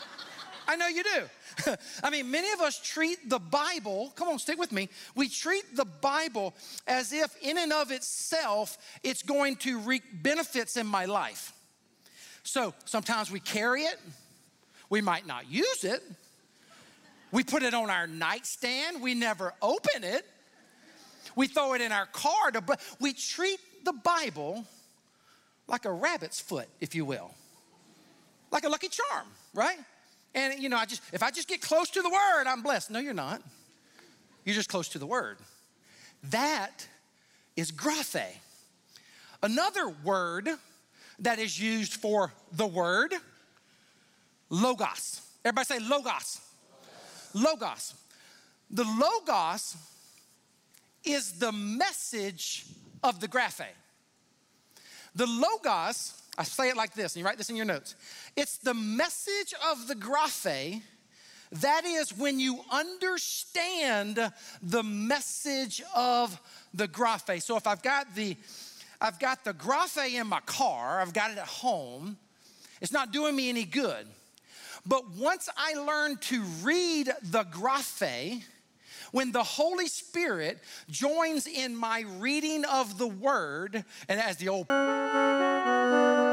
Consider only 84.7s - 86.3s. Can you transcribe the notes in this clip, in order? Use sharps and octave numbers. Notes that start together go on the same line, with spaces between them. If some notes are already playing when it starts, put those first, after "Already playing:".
Already playing: C#4 F#6
A4
C#4
F#4
B3 F#6
D4
B3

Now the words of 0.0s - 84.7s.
I know you do. I mean, many of us treat the Bible, come on, stick with me. We treat the Bible as if, in and of itself, it's going to reap benefits in my life. So sometimes we carry it, we might not use it, we put it on our nightstand, we never open it, we throw it in our car, to, we treat the Bible like a rabbit's foot, if you will, like a lucky charm, right? And you know, I just if I just get close to the word, I'm blessed. No, you're not. You're just close to the word. That is graphe. Another word that is used for the word, logos. Everybody say logos. Logos. The logos is the message of the graphe. The logos, I say it like this, and you write this in your notes. It's the message of the graphe. That is when you understand the message of the graphe. So if I've got the I've got the graphe in my car, I've got it at home, it's not doing me any good. But once I learn to read the graphe, when the Holy Spirit joins in my reading of the Word, and as the old